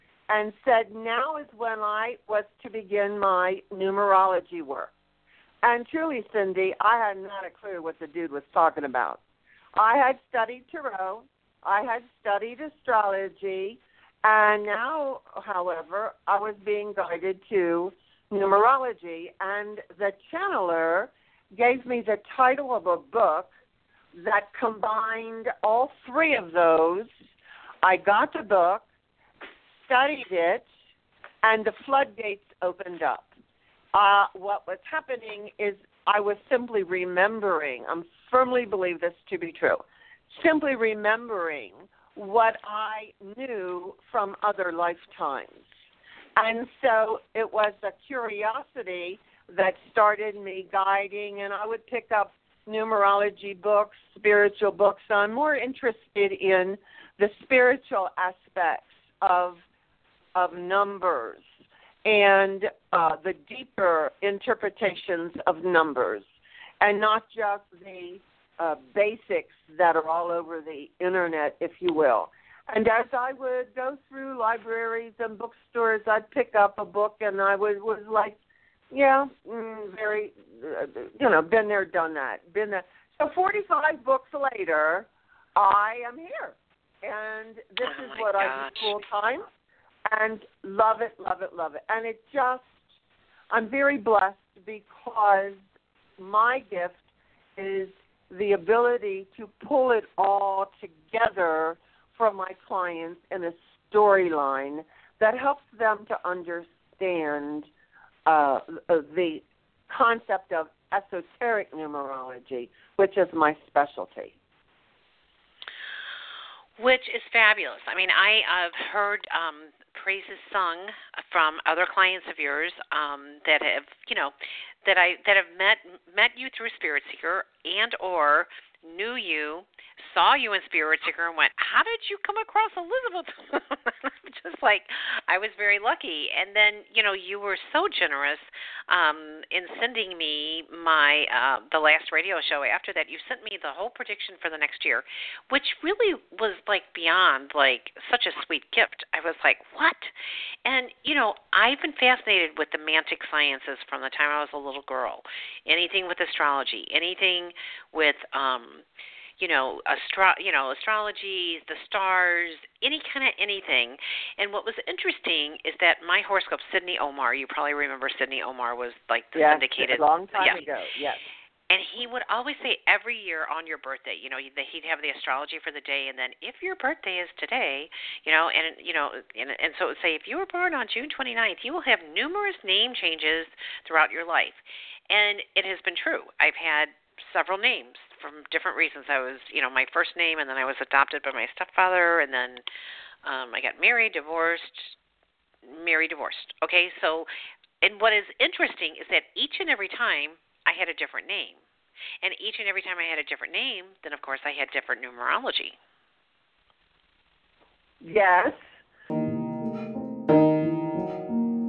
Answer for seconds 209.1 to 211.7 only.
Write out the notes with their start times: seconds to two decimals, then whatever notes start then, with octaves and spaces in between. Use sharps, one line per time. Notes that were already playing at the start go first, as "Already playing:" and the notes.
Already playing: D#3 E3 G3 A#3
209.27 C3
209.61 A3
209.95 C4
210.28 D#3 D#4
210.62 E3
210.95 F#3
211.29 A#3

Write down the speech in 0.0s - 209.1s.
and said, Now is when I was to begin my numerology work. And truly, Cynde, I had not a clue what the dude was talking about. I had studied tarot, I had studied astrology, and now, however, I was being guided to numerology. And the channeler gave me the title of a book that combined all three of those. I got the book, studied it, and the floodgates opened up. Uh, what was happening is I was simply remembering. I firmly believe this to be true. Simply remembering what I knew from other lifetimes. And so it was a curiosity that started me guiding, and I would pick up numerology books, spiritual books. I'm more interested in the spiritual aspects of of numbers and uh, the deeper interpretations of numbers, and not just the uh, basics that are all over the internet, if you will. And as I would go through libraries and bookstores, I'd pick up a book, and I would was like, yeah, mm, very, uh, you know, been there, done that, been there. So 45 books later, I am here, and this oh is what gosh. I do full time and love it, love it, love it. And it just, I'm very blessed because my gift is the ability to pull it all together for my clients in a storyline that helps them to understand uh, the concept of esoteric numerology, which is my specialty which is fabulous. I mean, I have heard um, praises sung from other clients of yours um, that have, you know, that I that have met met you through Spirit Seeker and or knew you, saw you in Spirit Seeker, and went, "How did you come across Elizabeth?" Just like I was very lucky, and then you know you were so generous um, in sending me my uh, the last radio show. After that, you sent me the whole prediction for the next year, which really was like beyond like such a sweet gift. I was like, "What?" And you know, I've been fascinated with the mantic sciences from the time I was a little girl. Anything with astrology, anything with um you know astro you know astrology the stars any kind of anything and what was interesting is that my horoscope Sydney Omarr you probably remember Sydney Omarr was like the yes, syndicated a long time yeah. ago yes and he would always say every year on your birthday, you know, he'd have the astrology for the day, and then if your birthday is today, you know, and you know, and, and so it would say if you were born on June 29th, you will have numerous name changes throughout your life, and it has been true. I've had several names from different reasons. I was, you know, my first name, and then I was adopted by my stepfather, and then um, I got married, divorced, married, divorced. Okay, so, and what is interesting is that each and every time I had a different name, and each and every time I had a different name, then of course I had different numerology. Yes.